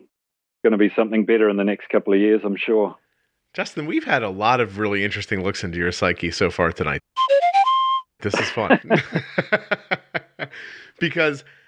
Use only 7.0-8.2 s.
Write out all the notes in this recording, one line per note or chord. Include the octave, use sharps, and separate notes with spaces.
C6
C#5
F5
G5
C6